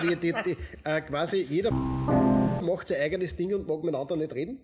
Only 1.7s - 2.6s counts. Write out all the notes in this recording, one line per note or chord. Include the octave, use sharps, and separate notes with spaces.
C2
C3 F3 G#3 D4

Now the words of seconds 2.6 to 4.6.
macht sein eigenes Ding und mag miteinander nicht reden.